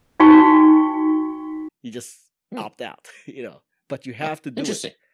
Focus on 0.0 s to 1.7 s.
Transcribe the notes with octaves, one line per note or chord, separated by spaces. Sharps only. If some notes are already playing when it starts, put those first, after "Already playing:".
D#4 F#4 F5 G5 G#5 C#6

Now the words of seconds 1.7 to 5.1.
You just Hmm. opt out, you know. But you have to do it